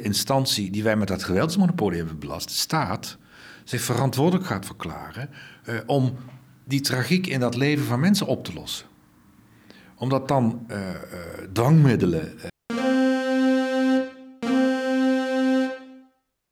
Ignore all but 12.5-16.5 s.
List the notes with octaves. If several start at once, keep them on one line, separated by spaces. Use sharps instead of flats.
A#3
C4
A#3
C4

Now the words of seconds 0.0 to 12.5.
instantie die wij met dat geweldsmonopolie hebben belast, staat, zich verantwoordelijk gaat verklaren uh, om die tragiek in dat leven van mensen op te lossen. Omdat dan uh, uh, dwangmiddelen